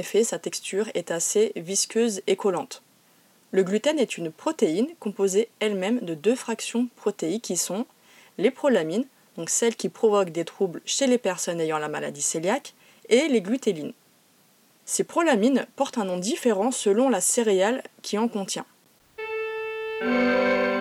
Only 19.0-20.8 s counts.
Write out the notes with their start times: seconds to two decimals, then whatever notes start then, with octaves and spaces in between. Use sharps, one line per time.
19.19 A4
20.01 G3 B3 C5 C#7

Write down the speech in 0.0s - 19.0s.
effet sa texture est assez visqueuse et collante. Le gluten est une protéine composée elle-même de deux fractions protéiques qui sont les prolamines, donc celles qui provoquent des troubles chez les personnes ayant la maladie cœliaque, et les glutélines. Ces prolamines portent un nom différent selon la céréale qui en contient.